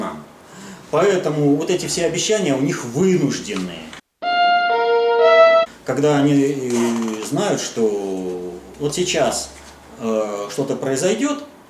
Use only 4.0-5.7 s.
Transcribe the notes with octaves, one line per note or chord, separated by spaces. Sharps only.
F5
A#4
E5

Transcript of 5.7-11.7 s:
когда они э, знают, что вот сейчас э, что-то произойдет,